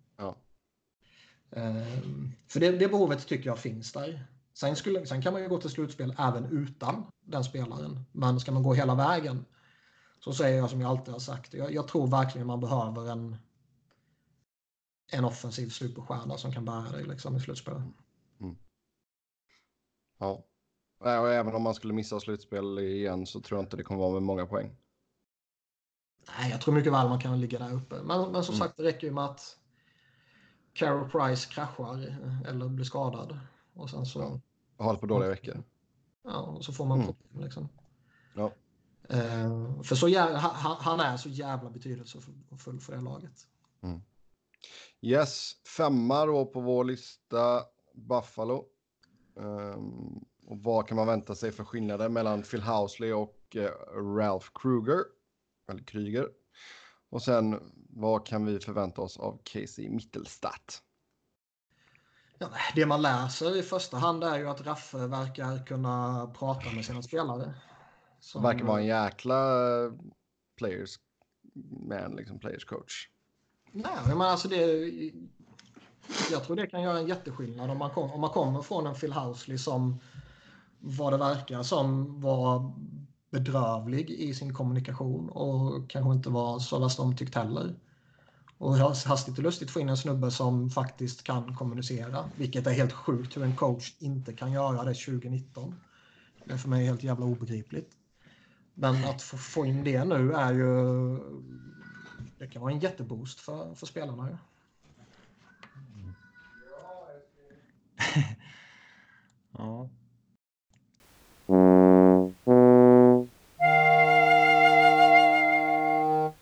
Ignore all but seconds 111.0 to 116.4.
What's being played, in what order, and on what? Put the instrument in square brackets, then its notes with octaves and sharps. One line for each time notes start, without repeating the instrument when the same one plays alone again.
[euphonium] F#2
B2
[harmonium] D#3 [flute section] F5